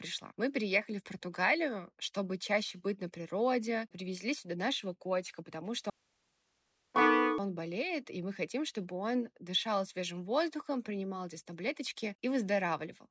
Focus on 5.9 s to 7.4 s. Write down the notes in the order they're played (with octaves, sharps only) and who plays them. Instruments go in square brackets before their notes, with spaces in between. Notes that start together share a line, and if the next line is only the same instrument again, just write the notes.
[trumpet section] B3 [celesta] D#4 A4 [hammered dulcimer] C#6 D6